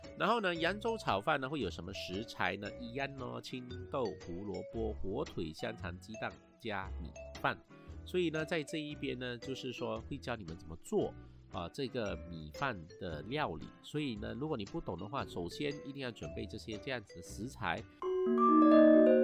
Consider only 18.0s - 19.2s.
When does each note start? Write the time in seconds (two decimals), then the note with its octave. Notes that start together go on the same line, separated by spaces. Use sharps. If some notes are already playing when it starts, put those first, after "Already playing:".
18.02 F#4 C6
18.26 A#3
18.38 D6
18.49 D#4
18.62 D5
18.72 A#3 D#5
18.94 F#4
19.06 C5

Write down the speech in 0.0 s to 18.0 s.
然后呢，扬州炒饭呢会有什么食材呢？一样哦，青豆、胡萝卜、火腿、香肠、鸡蛋加米饭。所以呢，在这一边呢，就是说会教你们怎么做啊这个米饭的料理。所以呢，如果你不懂的话，首先一定要准备这些这样子的食材。